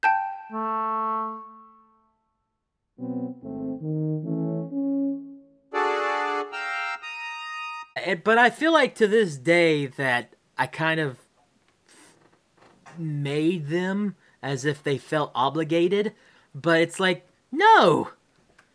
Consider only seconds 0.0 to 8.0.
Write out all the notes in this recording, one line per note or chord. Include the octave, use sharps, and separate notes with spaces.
G5 A5 G6
A3
B2 F#3 B3 C4
G#1 A3 C4
D#3
E3 A3 C#4
C#4
D4 F#4 G#4 A4 D5
F5 G5 A#5 E6
A#5 D#6